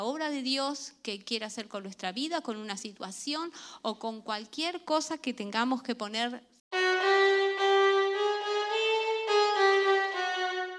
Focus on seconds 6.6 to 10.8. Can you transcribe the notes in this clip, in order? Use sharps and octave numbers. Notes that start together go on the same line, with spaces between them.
F#4
G4
G4
G#4
G#4
A4
G#4
G4
G4
F#4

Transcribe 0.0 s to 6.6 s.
obra de Dios que quiere hacer con nuestra vida, con una situación o con cualquier cosa que tengamos que poner